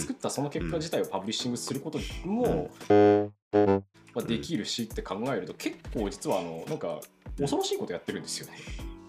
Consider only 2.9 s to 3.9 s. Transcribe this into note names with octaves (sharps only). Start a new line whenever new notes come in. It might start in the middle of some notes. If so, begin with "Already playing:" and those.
Already playing: G#2
G#2
G2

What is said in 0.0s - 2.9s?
作ったその結果自体をパブリッシングすることも、